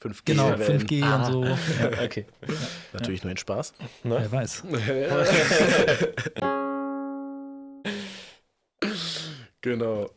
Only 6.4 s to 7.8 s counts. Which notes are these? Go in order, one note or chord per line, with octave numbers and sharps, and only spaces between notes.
C#4 G#4